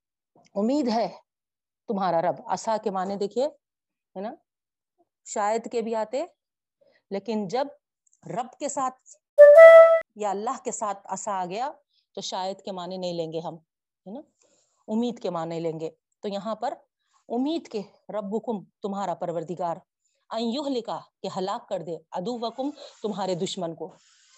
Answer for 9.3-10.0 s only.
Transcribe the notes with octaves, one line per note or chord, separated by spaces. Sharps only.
D5
E5